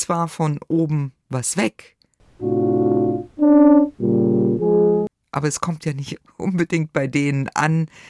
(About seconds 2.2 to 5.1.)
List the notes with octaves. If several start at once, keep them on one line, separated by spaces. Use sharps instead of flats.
A2 C3 D4 F4 F#4
C#4 D4
A#2 C#3 G3
F3 G#3 G#4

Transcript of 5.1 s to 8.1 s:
aber es kommt ja nicht unbedingt bei denen an,